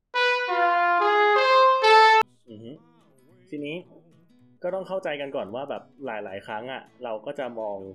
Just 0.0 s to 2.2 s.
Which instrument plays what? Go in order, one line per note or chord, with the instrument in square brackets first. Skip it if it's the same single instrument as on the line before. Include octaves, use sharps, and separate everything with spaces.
[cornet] B4
F4
G#4
C5
A4